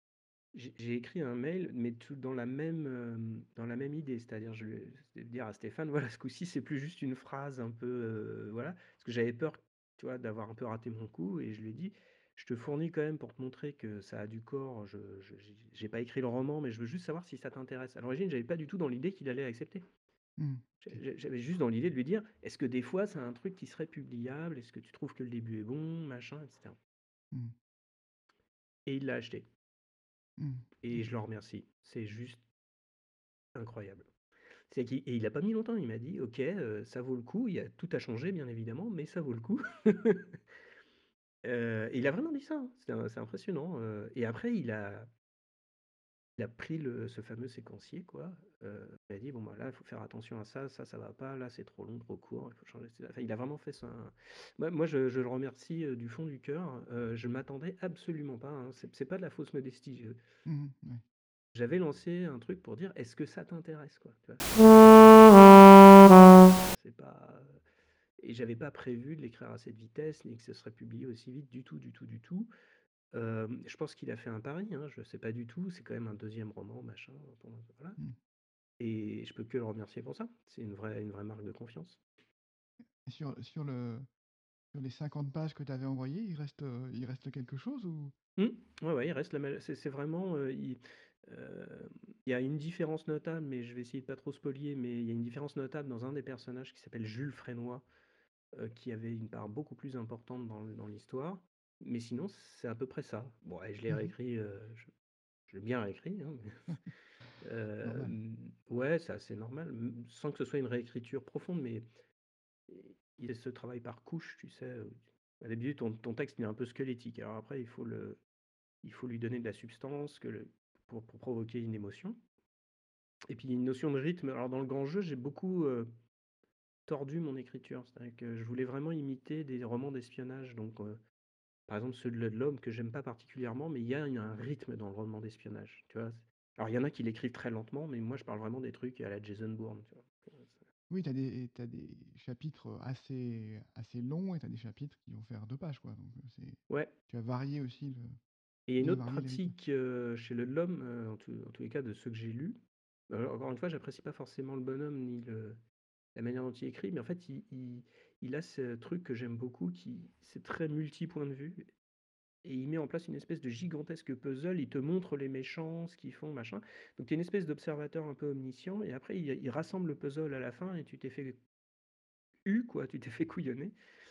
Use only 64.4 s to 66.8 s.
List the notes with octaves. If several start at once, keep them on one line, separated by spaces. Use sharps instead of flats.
A3
G3
F#3